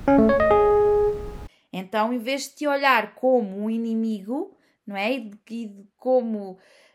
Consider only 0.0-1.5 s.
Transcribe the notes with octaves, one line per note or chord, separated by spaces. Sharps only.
C#4
A3
C#5
D#5
G#4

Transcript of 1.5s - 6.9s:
Então, em vez de te olhar como um inimigo, não é? E como uh,